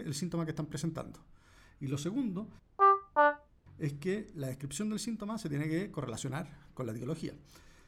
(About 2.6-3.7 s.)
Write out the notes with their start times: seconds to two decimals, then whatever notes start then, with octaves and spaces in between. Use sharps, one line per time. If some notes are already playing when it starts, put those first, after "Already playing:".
2.80 G4
3.17 D4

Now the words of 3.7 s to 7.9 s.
es que la descripción del síntoma se tiene que correlacionar con la etiología.